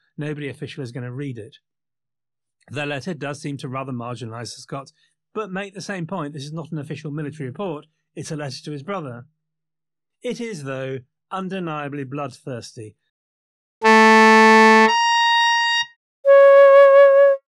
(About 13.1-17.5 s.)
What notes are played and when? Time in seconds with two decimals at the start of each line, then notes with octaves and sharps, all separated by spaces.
13.84 A3
14.88 A#5
16.26 C#5